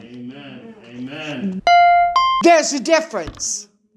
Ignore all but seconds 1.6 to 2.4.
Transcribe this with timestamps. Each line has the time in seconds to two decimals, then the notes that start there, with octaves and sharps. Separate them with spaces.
1.67 F5
2.16 C6